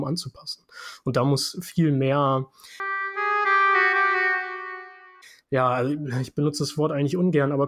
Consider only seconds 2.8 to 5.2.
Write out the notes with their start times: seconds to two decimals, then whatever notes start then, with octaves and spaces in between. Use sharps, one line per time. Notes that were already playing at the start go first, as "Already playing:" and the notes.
Already playing: G4
3.16 G#4
3.45 G4
3.75 F#4
3.94 G4
4.14 F#4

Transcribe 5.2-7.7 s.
ja, ich benutze das Wort eigentlich ungern, aber